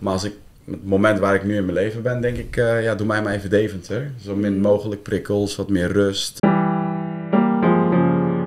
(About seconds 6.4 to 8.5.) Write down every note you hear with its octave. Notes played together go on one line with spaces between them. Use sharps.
E3 G3
G3 A#3
F3 G#3
C#3 F3